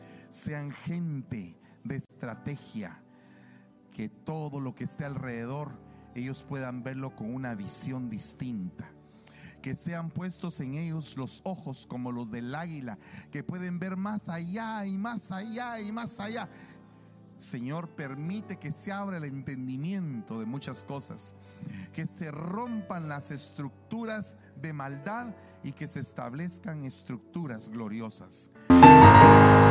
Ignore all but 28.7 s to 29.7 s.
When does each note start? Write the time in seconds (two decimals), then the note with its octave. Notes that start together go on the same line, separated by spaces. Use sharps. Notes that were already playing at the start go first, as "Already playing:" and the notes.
Already playing: F2
28.82 C3 D#3 A5
29.02 G#1 A#5
29.15 A#5
29.21 D#3 G#3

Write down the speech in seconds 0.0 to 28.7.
sean gente de estrategia, que todo lo que esté alrededor ellos puedan verlo con una visión distinta que sean puestos en ellos los ojos como los del águila, que pueden ver más allá y más allá y más allá. Señor, permite que se abra el entendimiento de muchas cosas, que se rompan las estructuras de maldad y que se establezcan estructuras gloriosas.